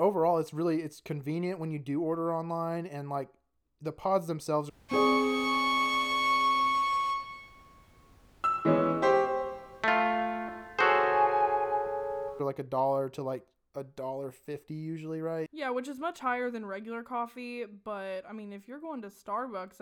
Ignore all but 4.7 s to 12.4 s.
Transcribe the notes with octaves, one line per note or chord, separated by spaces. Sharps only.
C4 G#4 D5 C#6
E6
E3 G#3 B3 C#4
G4 C5 C#6
A3 F4
F#4 G#4 A4 C5 C#5 G#5